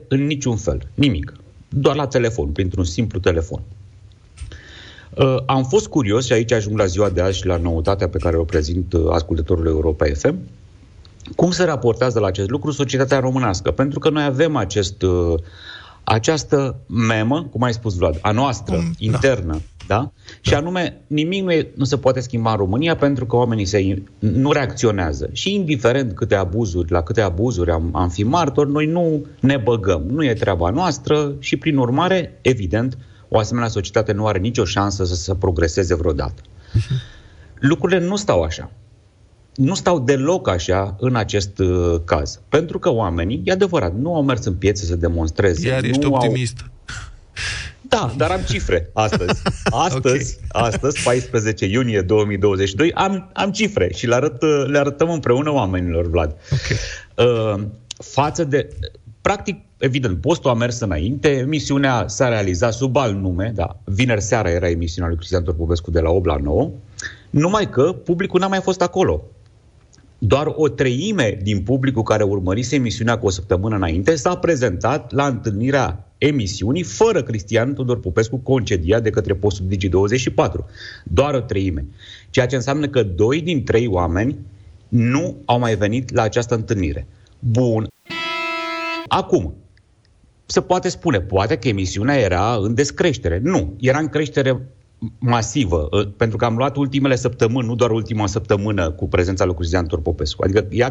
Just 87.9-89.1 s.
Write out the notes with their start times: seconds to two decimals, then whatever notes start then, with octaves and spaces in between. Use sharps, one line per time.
88.10 E4 F4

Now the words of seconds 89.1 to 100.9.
acum, se poate spune, poate că emisiunea era în descreștere. Nu, era în creștere masivă, uh, pentru că am luat ultimele săptămâni, nu doar ultima săptămână cu prezența lui Cristian Torpopescu. Adică ea